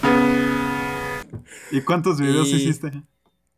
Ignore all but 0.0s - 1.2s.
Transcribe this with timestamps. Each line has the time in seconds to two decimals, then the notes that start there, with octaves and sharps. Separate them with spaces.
0.03 C#3 B3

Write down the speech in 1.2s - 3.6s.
¿Y cuántos videos hiciste?